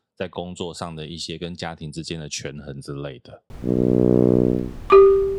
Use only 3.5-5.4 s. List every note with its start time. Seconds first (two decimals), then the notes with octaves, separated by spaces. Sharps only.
3.64 B1
4.90 G4 D6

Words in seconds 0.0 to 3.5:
在工作上的一些跟家庭之间的权衡之类的。